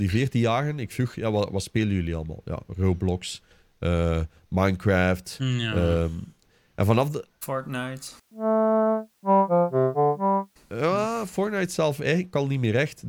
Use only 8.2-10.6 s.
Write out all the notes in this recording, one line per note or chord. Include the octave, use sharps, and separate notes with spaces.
A3
G3
F3
C3
D3
G3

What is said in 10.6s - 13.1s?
ja, Fortnite zelf eigenlijk al niet meer echt.